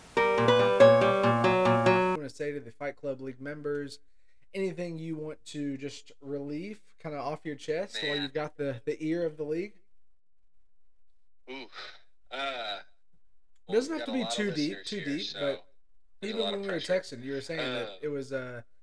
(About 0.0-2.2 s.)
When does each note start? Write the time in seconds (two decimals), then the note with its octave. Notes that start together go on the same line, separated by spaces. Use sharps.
0.17 G3 A#4
0.38 A#2
0.48 B4
0.59 G3
0.80 A#2 C#5
1.01 G3
1.23 A#2
1.44 F#3
1.65 A#2
1.86 F#3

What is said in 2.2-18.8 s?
want to say to the Fight Club League members? Anything you want to just relieve, kind of off your chest, Man. while you've got the the ear of the league? Ooh, uh, well, doesn't have to be too deep, too here, deep. So but even when we were texting, you were saying uh, that it was uh,